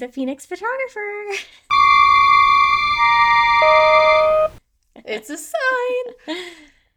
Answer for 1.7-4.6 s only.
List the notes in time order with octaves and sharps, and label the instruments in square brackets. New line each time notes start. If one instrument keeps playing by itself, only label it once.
[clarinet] C#6 [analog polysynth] D6 C7
[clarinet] A#5
[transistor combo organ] D#5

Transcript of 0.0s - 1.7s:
a Phoenix photographer.